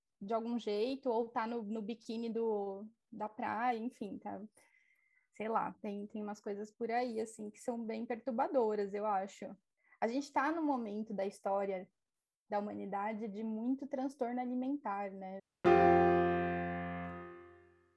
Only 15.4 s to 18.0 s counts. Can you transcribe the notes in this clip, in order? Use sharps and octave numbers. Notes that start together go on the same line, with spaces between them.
F2 F4 G4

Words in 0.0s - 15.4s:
de algum jeito, ou tá no, no biquíni do, da praia, enfim, tá. Sei lá, tem, tem umas coisas por aí, assim, que são bem perturbadoras, eu acho. A gente está no momento da história da humanidade de muito transtorno alimentar, né?